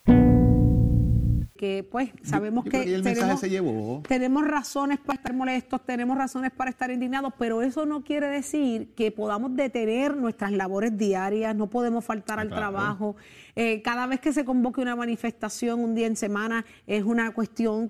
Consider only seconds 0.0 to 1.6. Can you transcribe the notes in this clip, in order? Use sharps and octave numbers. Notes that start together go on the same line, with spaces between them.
D1 A#1 B3 D4